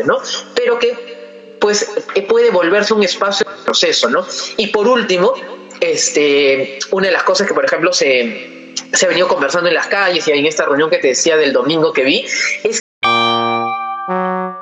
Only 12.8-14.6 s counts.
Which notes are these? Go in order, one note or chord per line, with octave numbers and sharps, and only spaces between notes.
A#2 G5 D6
F#3